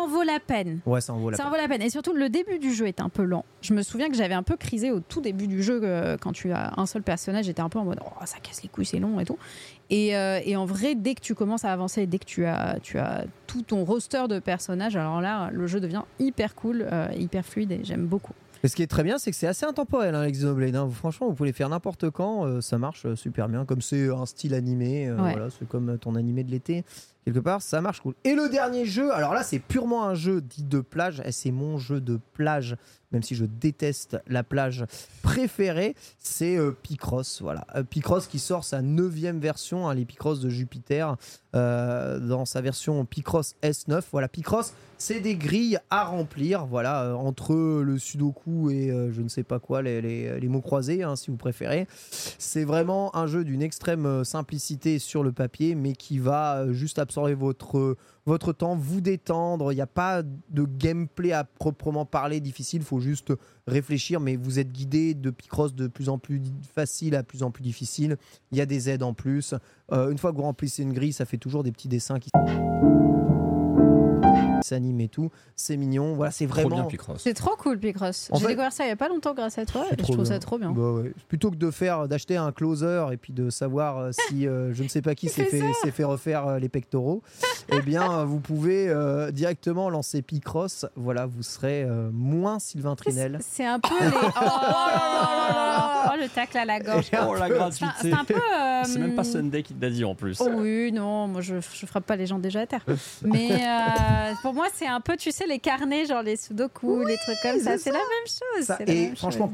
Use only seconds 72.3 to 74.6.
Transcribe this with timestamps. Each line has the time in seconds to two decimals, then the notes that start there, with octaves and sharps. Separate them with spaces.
72.34 E1 F5
72.81 D2 D3 A3 E4
73.29 E1
73.75 D2 D3 A3 E4
74.23 C2 G5